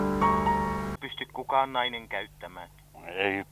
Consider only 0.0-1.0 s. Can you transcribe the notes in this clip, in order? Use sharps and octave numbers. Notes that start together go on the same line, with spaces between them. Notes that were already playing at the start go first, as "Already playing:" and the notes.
Already playing: D2 D3 G3
D2 A#5 C#6
A#5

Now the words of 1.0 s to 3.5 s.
pysty kukaan nainen käyttämään. Ei